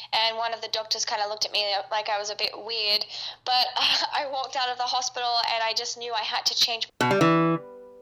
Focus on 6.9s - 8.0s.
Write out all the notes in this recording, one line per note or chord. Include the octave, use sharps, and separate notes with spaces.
B2
G3
E3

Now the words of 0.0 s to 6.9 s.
And one of the doctors kind of looked at me like I was a bit weird. But I walked out of the hospital and I just knew I had to change